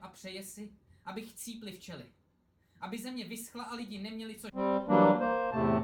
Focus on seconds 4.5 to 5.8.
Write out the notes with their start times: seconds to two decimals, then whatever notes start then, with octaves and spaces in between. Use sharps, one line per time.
4.55 G3 C4
4.88 E3 F#3 G3 A#3 D4
5.20 A#3 C5
5.52 E2 A2 C3 A3 A5